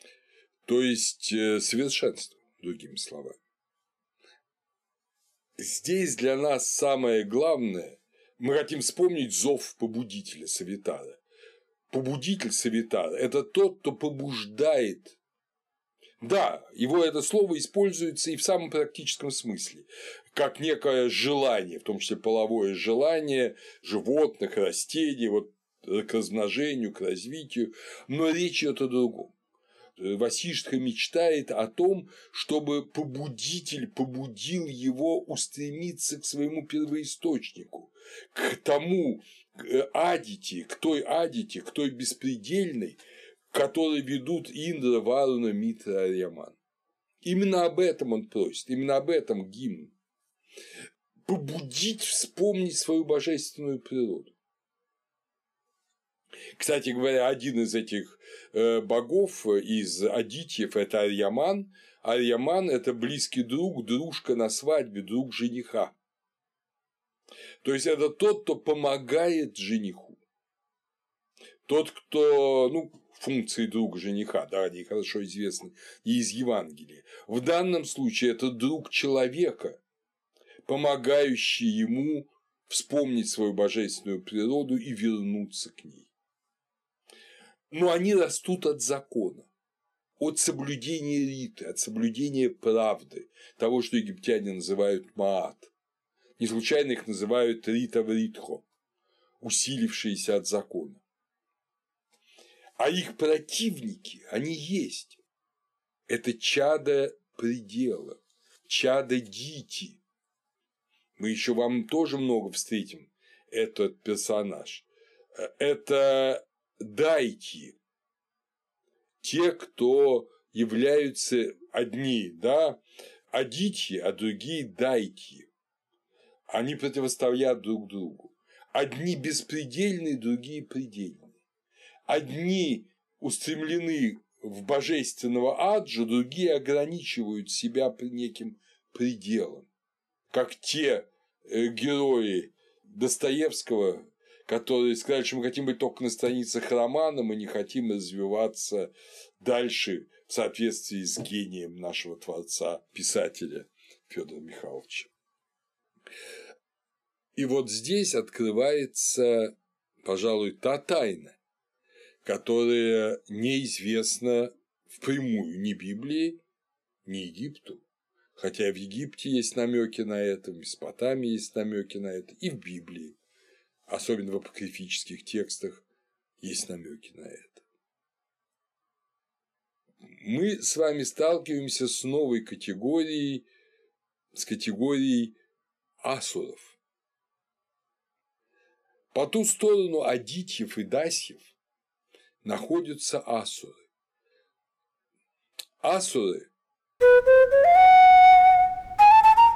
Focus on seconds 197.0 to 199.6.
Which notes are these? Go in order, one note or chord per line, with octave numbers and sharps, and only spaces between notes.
B4
C5
C#5
F5
F#5
G#5
A5
A5
A#5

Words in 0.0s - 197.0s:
То есть э, совершенство, другими словами. Здесь для нас самое главное, мы хотим вспомнить зов побудителя Савитара. Побудитель Савитара– это тот, кто побуждает да, его это слово используется и в самом практическом смысле, как некое желание, в том числе половое желание животных, растений, вот к размножению, к развитию, но речь идет о другом. Васиштха мечтает о том, чтобы побудитель побудил его устремиться к своему первоисточнику, к тому к адите, к той адите, к той беспредельной, которые ведут Индра, Варуна, Митра, Арьяман. Именно об этом он просит, именно об этом гимн. Побудить вспомнить свою божественную природу. Кстати говоря, один из этих э, богов из Адитьев– это Арьяман. Арьяман– это близкий друг, дружка на свадьбе, друг жениха. То есть это тот, кто помогает жениху. Тот, кто, ну, функции друга жениха, да, они хорошо известны и из Евангелия. В данном случае это друг человека, помогающий ему вспомнить свою божественную природу и вернуться к ней. Но они растут от закона, от соблюдения риты, от соблюдения правды, того, что египтяне называют маат. Не случайно их называют рита в ритхо, усилившиеся от закона а их противники, они есть. Это чада предела, чада дити. Мы еще вам тоже много встретим этот персонаж. Это дайти, те, кто являются одни, да, адити, а другие дайти. Они противостоят друг другу. Одни беспредельные, другие предельные одни устремлены в божественного аджа, другие ограничивают себя неким пределом, как те э, герои Достоевского, которые сказали, что мы хотим быть только на страницах романа, мы не хотим развиваться дальше в соответствии с гением нашего творца, писателя Федора Михайловича. И вот здесь открывается, пожалуй, та тайна, которое неизвестно впрямую ни Библии, ни Египту. Хотя в Египте есть намеки на это, в Месопотамии есть намеки на это, и в Библии, особенно в апокрифических текстах, есть намеки на это. Мы с вами сталкиваемся с новой категорией, с категорией асуров. По ту сторону адитьев и дасьев находятся асуры. Асуры,